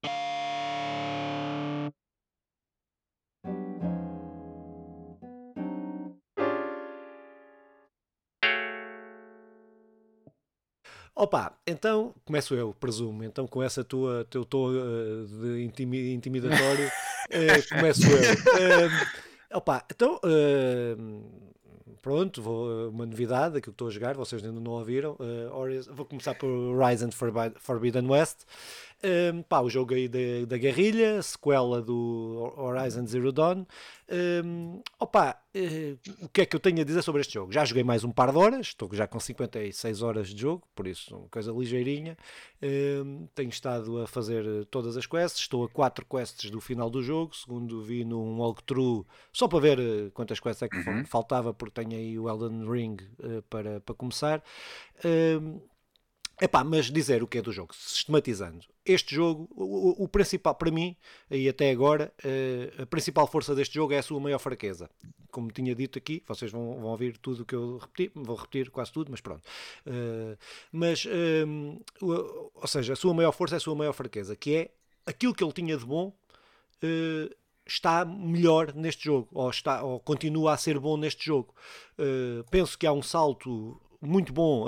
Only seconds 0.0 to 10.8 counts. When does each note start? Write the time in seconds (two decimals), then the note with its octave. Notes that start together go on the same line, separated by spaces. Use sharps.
0.04 D3 F5
3.44 F#3 G3 B3 D4
3.80 E2 F3 G#3 C4 C#4 D#4
5.22 B3
5.56 F#3 G3 C4 D4 D#4
6.37 C#4 D4 F4 G4 G#4
8.43 A3 F#4 G#4 C#5 F5 G5